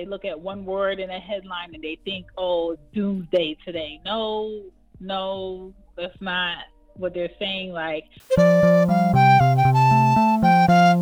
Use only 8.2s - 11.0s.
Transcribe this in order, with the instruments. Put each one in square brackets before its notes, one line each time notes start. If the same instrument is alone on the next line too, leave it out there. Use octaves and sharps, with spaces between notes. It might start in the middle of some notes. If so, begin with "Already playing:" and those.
[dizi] C5
[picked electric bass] F3 [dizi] D5
[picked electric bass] F3
[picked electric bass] G3 [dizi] F5
[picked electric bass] C3 [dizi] G5
[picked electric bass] C3 [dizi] F5
[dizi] G5
[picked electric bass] C3
[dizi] A5
[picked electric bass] A3
A3
[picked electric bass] F3 [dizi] G5
[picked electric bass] F3 [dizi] F5